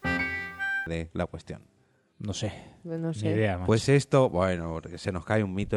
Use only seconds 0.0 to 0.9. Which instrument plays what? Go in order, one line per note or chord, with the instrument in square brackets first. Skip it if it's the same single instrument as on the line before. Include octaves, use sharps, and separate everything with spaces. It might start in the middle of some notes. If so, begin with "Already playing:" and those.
[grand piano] F2 [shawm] G4
[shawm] G4 [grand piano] C#7
[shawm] G5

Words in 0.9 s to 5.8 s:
de la cuestión. No sé. No Ni sé. idea, macho. Pues esto, bueno, porque se nos cae un mito.